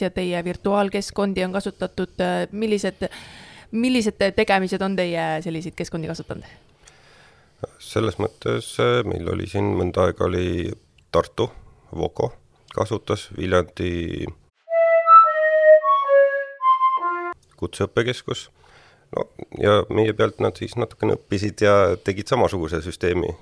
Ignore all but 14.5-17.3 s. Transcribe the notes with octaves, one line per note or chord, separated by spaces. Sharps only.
E5
E6
D#5
C#6
C#5
C6
C6
F4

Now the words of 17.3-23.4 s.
Kutseõppekeskus. no ja meie pealt nad siis natukene õppisid ja tegid samasuguse süsteemi